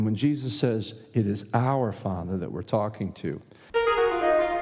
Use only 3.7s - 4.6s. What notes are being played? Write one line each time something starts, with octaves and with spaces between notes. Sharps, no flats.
A#4
G#4
F#4
F4
D#4
F4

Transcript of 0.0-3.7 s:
when Jesus says it is our Father that we're talking to,